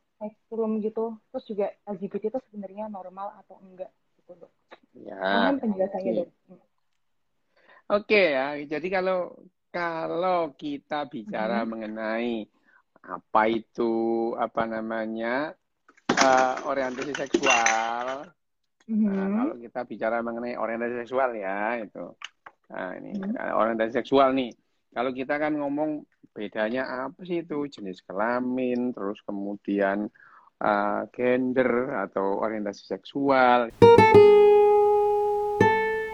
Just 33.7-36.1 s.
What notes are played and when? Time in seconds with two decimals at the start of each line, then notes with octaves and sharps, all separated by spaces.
33.82 A#4
33.98 A4
34.14 G#4
35.61 A4